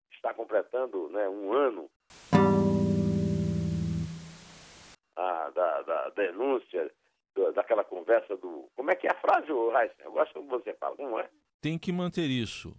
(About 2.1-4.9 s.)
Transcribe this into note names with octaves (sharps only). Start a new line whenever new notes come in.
E2 G#2 G3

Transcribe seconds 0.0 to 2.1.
está completando né, um ano